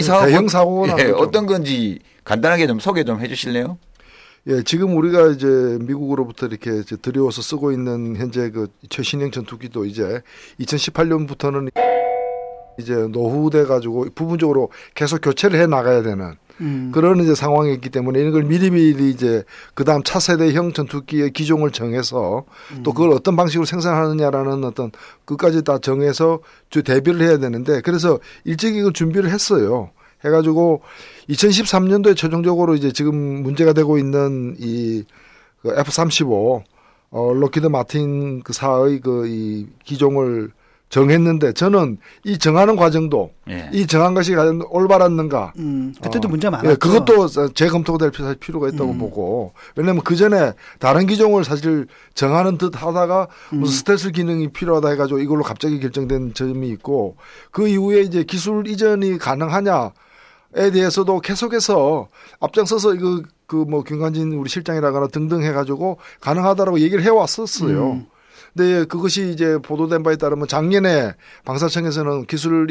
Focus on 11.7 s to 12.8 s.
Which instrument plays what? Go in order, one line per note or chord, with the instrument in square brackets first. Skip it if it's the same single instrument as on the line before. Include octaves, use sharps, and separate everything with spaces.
[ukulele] B4 D5 F5 F#5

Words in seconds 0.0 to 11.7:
사업 대형 사고가 예, 어떤 건지 간단하게 좀 소개 좀 해주실래요? 예, 지금 우리가 이제 미국으로부터 이렇게 이제 들여와서 쓰고 있는 현재 그 최신형 전투기도 이제 2018년부터는